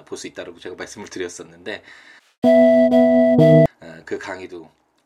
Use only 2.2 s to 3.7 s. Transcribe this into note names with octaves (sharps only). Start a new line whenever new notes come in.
B3 E5
B3 E5
D#3 E5